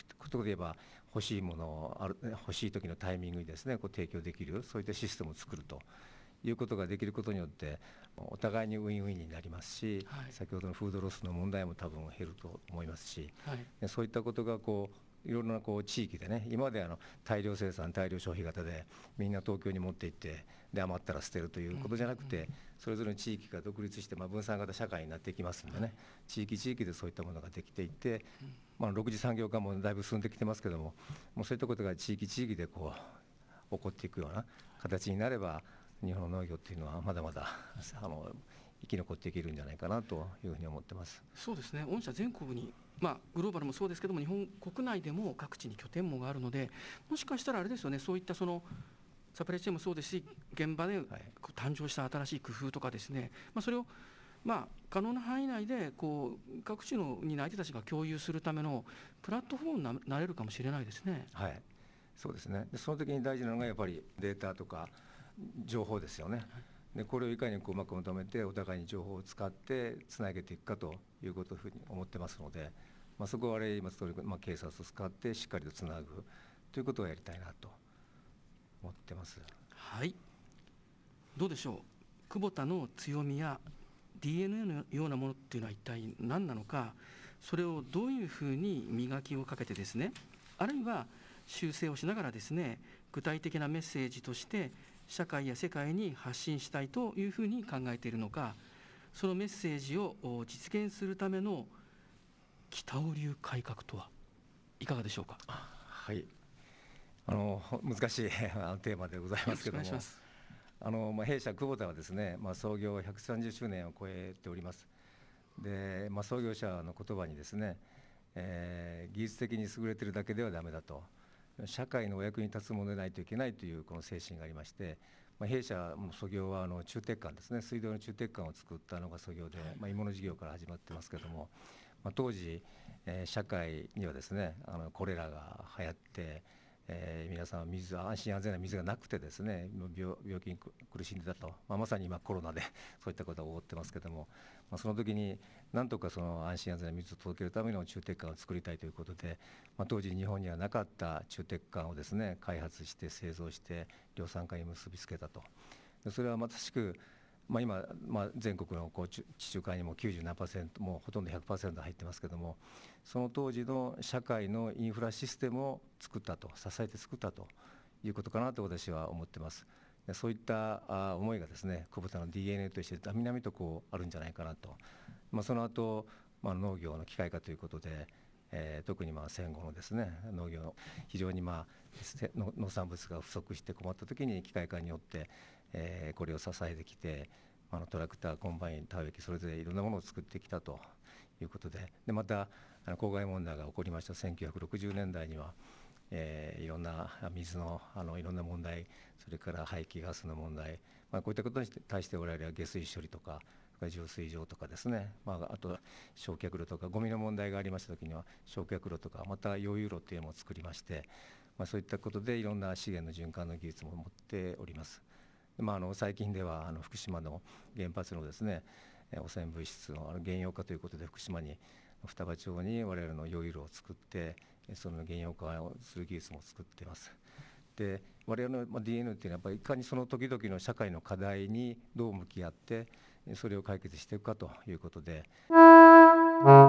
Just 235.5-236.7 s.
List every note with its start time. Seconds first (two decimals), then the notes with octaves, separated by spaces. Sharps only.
235.51 E4
236.43 C#3